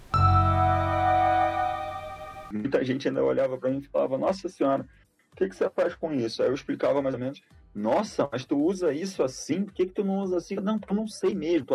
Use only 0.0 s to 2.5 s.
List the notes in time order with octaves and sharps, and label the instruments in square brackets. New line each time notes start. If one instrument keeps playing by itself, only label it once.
[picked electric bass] F#1 [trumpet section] E4 F#5 [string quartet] D#5 G5 D6 [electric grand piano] E6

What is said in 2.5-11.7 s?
muita gente ainda olhava para mim e falava: Nossa Senhora, o que, que você faz com isso? Aí eu explicava mais ou menos. Nossa, mas tu usa isso assim? Por que, que tu não usa assim? Não, eu não sei mesmo, tô